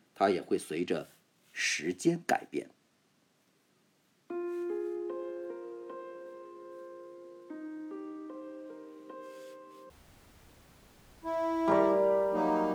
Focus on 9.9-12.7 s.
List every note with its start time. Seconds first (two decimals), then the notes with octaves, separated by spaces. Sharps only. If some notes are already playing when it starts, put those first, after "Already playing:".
11.24 E4
11.68 G3 A#4 D5
12.33 F#3 A#3 D#4